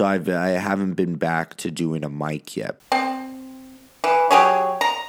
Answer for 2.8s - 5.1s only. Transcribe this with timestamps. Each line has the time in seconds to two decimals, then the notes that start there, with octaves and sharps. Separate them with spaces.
2.92 C4
4.04 E3
4.31 F#3 G4 G#4 C#5
4.81 A#5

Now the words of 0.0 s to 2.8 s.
I've I haven't been back to doing a mic yet,